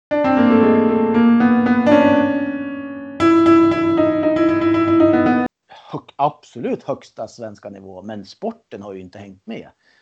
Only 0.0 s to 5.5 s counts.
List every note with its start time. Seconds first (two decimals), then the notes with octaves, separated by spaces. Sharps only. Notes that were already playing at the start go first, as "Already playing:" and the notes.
0.11 D4
0.24 C4
0.37 A#3
0.50 A3
0.63 G#3
0.89 A3
1.14 A#3
1.40 B3
1.66 B3
1.86 D4
1.91 C#4
3.20 E4
3.46 E4
3.71 E4
3.97 D#4
4.23 D#4
4.36 E4
4.49 E4
4.61 E4
4.74 E4
4.88 E4
5.00 D#4
5.13 B3
5.26 B3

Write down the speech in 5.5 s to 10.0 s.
hög, absolut högsta svenska nivå, men sporten har ju inte hängt med.